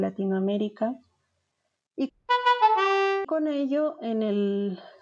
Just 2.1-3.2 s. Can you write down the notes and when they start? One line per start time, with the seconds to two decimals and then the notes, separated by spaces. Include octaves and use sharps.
2.30 B4
2.46 B4
2.62 A4
2.77 G4